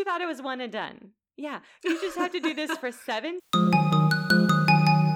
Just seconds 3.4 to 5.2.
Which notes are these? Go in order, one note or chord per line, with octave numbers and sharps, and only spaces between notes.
F3 G#3 D#6
F3
D#3 F#3 G#5
D#3 F#3 D#6
F#6
F3 G#3 F#6
D#3 F#3 D#6
D#3 F#3 G#5
G#5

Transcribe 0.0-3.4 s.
thought it was one and done. Yeah, you just have to do this for seven